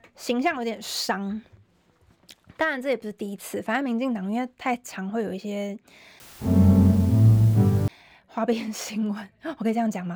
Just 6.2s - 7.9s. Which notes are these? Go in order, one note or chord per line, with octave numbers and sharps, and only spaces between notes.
F1 F#2 G3 A3 C4
A#1 A2
G2 B2 D3 G3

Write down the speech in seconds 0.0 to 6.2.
形象有点伤。当然，这也不是第一次，反正民进党因为太常会有一些。